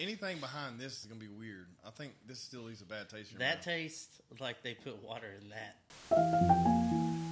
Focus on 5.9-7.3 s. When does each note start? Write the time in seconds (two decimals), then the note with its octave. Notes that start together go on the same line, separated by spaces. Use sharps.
6.11 E5
6.16 E3 F5
6.33 F5
6.41 F2
6.49 G5
6.65 A#3 G#5
6.91 E3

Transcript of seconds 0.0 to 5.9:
anything behind this is gonna be weird. I think this still leaves a bad taste. in That mouth. tastes like they put water in that.